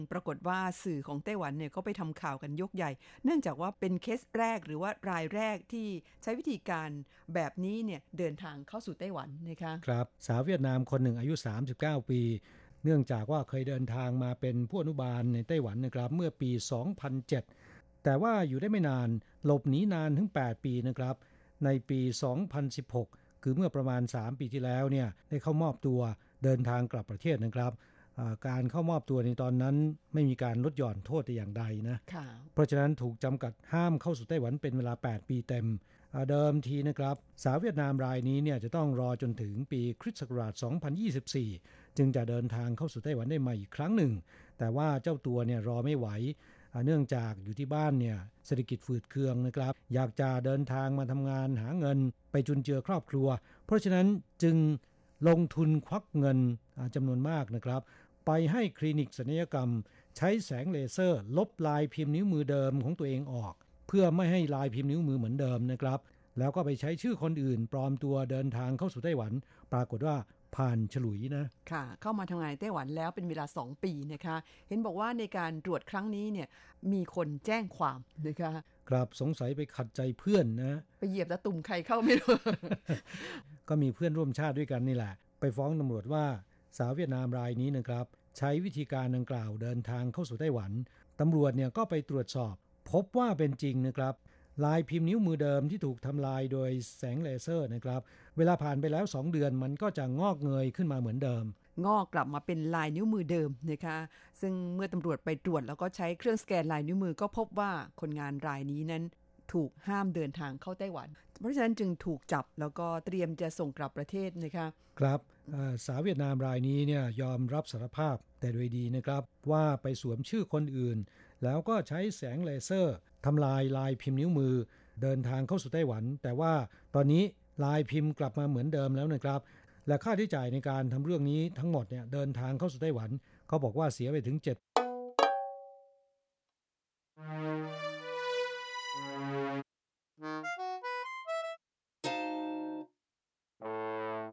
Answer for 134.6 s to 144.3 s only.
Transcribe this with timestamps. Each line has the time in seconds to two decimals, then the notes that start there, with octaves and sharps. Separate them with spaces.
134.76 B3
135.19 C#5 G5
137.16 D#3
137.60 D5
137.99 B4
138.49 B5
138.93 C#3
140.20 D#3
140.43 F5
140.58 F#4
140.83 B4
141.04 C6
141.27 E5
141.43 E5
142.04 D2 D#4 C5 F5 A5
143.61 A2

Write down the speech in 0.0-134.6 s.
ปรากฏว่าสื่อของไต้หวันเนี่ยก็ไปทำข่าวกันยกใหญ่เนื่องจากว่าเป็นเคสแรกหรือว่ารายแรกที่ใช้วิธีการแบบนี้เนี่ยเดินทางเข้าสู่ไต้หวันนะคะครับสาวเวียดนามคนหนึ่งอายุ 39 ปี เนื่องจากว่าเคยเดินทางมาเป็นผู้อนุบาลในไต้หวันนะครับ เมื่อปี 2007 แต่ว่าอยู่ได้ไม่นาน หลบหนีนานถึง 8 ปีนะครับ ในปี 2016 คือเมื่อประมาณ 3 ปีที่แล้วเนี่ยได้เข้ามอบตัว เดินทางกลับประเทศนะครับการเข้ามอบตัวในตอนนั้นไม่มีการลดหย่อนโทษแต่อย่างใดนะ เพราะฉะนั้นถูกจำกัดห้ามเข้าสู่ไต้หวันเป็นเวลา 8 ปีเต็ม เดิมทีนะครับ สาวเวียดนามรายนี้เนี่ยจะต้องรอจนถึงปีคริสต์ศักราช 2024 จึงจะเดินทางเข้าสู่ไต้หวันได้ใหม่อีกครั้งหนึ่ง แต่ว่าเจ้าตัวเนี่ยรอไม่ไหวเนื่องจากอยู่ที่บ้านเนี่ยเศรษฐกิจฝืดเคืองนะครับ อยากจะเดินทางมาทำงานหาเงินไปจุนเจือครอบครัวเพราะฉะนั้นจึงลงทุนควักเงินจำนวนมากนะครับไปให้คลินิกศัลยกรรมใช้แสงเลเซอร์ ลบลายพิมพ์นิ้วมือเดิมของตัวเองออกเพื่อไม่ให้ลายพิมพ์นิ้วมือเหมือนเดิมนะครับแล้วก็ไปใช้ชื่อคนอื่น ปลอมตัวเดินทางเข้าสู่ไต้หวันปรากฏว่า ผ่านฉลุยนะ ค่ะ เข้ามาทำงานในไต้หวันแล้วเป็นเวลา 2 ปีนะคะ เห็นบอกว่าในการตรวจครั้งนี้เนี่ยมีคนแจ้งความนะคะครับสงสัยไปขัดใจเพื่อนนะ ไปเหยียบตะตุ่มใครเข้าไม่รู้ก็มีเพื่อนร่วมชาติด้วยกันนี่แหละ ไปฟ้องตำรวจว่าสาวเวียดนามรายนี้นะครับใช้วิธีการดังกล่าวเดินทางเข้าสู่ไต้หวันตำรวจเนี่ยก็ไปตรวจสอบพบว่าเป็นจริงนะครับลายพิมพ์นิ้วมือเดิมที่ถูกทำลายโดยแสงเลเซอร์นะครับ เวลาผ่านไปแล้ว 2 เดือนมันก็จะงอกเงยขึ้นมาเหมือนเดิม งอกกลับมาเป็นลายนิ้วมือเดิมนะคะซึ่งเมื่อตำรวจไปตรวจแล้วก็ใช้เครื่องสแกนลายนิ้วมือก็พบว่าคนงานรายนี้นั้นถูกห้ามเดินทางเข้าไต้หวันเพราะฉะนั้นจึงถูกจับแล้วก็เตรียมจะส่งกลับประเทศนะคะครับสาวเวียดนามรายนี้เนี่ยยอมรับสารภาพแต่โดยดีนะครับ ว่าไปสวมชื่อคนอื่นแล้วก็ใช้แสงเลเซอร์ทำลายลายพิมพ์นิ้วมือเดินทางเข้าสู่ไต้หวัน แต่ว่าตอนนี้ลายพิมพ์กลับมาเหมือนเดิมแล้วนะครับและค่าที่จ่ายในการทำเรื่องนี้ทั้งหมดเนี่ยเดินทางเข้าสู่ไต้หวันเขาบอกว่าเสียไปถึง